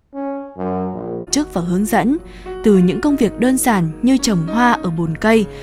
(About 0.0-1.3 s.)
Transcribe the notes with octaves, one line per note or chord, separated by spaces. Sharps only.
C#4
F#2
A#1